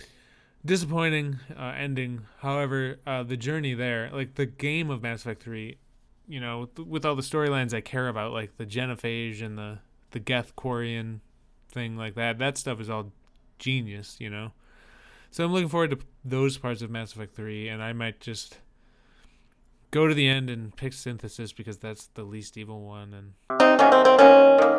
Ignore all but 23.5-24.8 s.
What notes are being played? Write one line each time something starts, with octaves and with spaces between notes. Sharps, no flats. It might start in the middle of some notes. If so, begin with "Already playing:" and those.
Already playing: C3
C4 D#4
C3 D#3 F#3 A#3 C#4
C4
C4
D#3 F#3 A#3 C#4
D#3 A#3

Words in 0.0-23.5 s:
disappointing uh, ending. However, uh, the journey there, like the game of Mass Effect Three, you know, th- with all the storylines I care about, like the Genophage and the the Geth Quarian thing, like that, that stuff is all genius, you know. So I'm looking forward to those parts of Mass Effect Three, and I might just go to the end and pick Synthesis because that's the least evil one, and